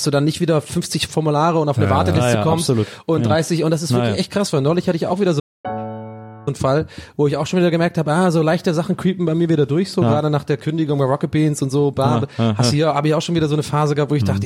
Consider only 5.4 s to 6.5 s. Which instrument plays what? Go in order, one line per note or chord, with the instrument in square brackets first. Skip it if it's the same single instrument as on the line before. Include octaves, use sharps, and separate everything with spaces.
[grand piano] A2 A3 C#5 F#5